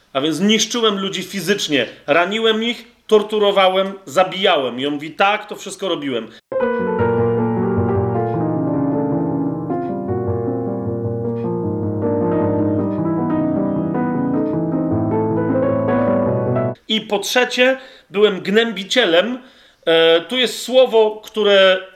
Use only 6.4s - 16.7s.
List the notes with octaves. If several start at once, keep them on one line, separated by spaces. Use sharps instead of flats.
C5
A#3 B4
F#3
A4
A#2 A#4
A#2
A#3 A4
F#3
G4
A#2
G4
A#2
A3 F4
E3
D#4
C#3
D4
C#3
A3 D4
E3
D4
C#3
D#4
C#3
C4 F4
G3
A#2 F#4
A#2
C4
G3
A#2
A#2
A#3
F3
G#2
G#2
A#3 D4
F3
D#4
G#2 D4
G#2
G3 D#4
E3
E4
B3
D#4
C#3
G3
E3
B3
C#3
A3 D#4
E3
C4 D#4
A2
A3 A4
E3
B4
C4 C5
C#5
A2
B3 C#5
D5
G3 C#5
B2
B2
E5